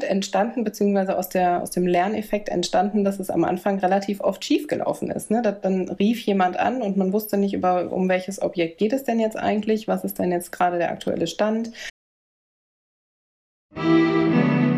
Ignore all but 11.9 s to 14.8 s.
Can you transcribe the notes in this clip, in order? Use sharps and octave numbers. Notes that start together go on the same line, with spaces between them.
D#3 E3 A#3 E4 G4
D3 F3 F#3 G#3 A3 B3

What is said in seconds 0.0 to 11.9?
entstanden, beziehungsweise aus, der, aus dem Lerneffekt entstanden, dass es am Anfang relativ oft schiefgelaufen ist. Ne? dann rief jemand an und man wusste nicht, über, um welches Objekt geht es denn jetzt eigentlich, was ist denn jetzt gerade der aktuelle Stand,